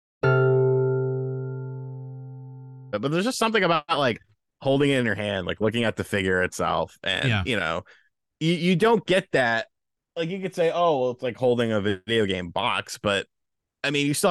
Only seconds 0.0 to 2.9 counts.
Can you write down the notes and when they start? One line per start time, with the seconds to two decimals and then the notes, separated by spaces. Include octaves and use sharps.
0.23 C3 A4 F6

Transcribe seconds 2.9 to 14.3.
it, but there's just something about like holding it in your hand, like looking at the figure itself, and Yeah. you know, you you don't get that. Like you could say, oh, well, it's like holding a video game box, but I mean, you still